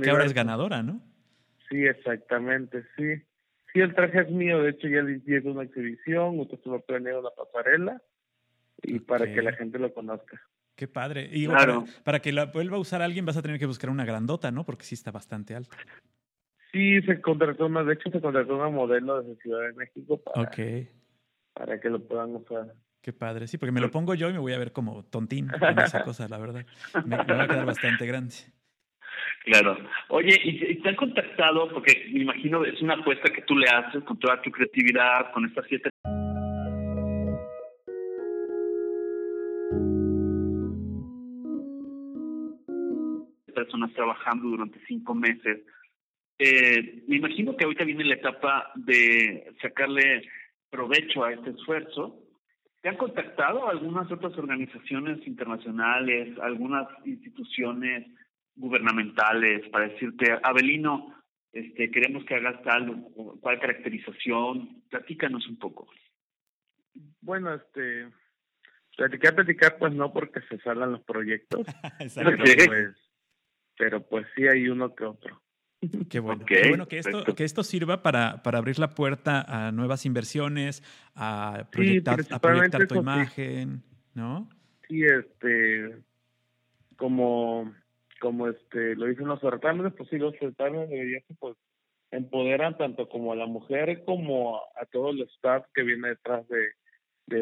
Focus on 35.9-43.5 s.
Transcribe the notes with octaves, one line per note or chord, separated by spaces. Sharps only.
F2 C#3 G#3 D#5 F#5
D#5 F#5
F5
B4 D#5
B4 D#5
B4 D#5
F#4 A#4
F4 G#4
F4 G#4
F2 C#3 G#3 D#4 F#4
B3
D#4
C#4
C#4
B3 D#4
C#4 F4
B3 D#4